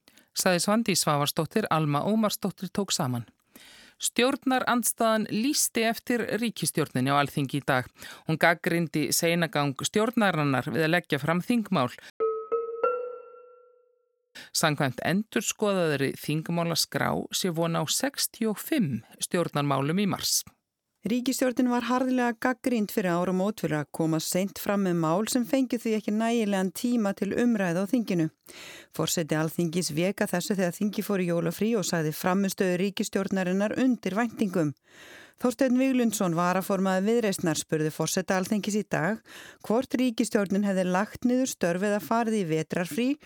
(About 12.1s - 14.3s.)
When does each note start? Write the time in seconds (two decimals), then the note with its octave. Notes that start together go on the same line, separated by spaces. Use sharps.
12.20 A4
12.52 A#4
12.83 B4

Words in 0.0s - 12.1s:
saði Svandi Svavarsdóttir, Alma Ómarsdóttir tók saman. Stjórnar andstaðan lísti eftir ríkistjórninni á alþingi í dag. Hún gaggrindi seinagang stjórnarannar við að leggja fram þingmál.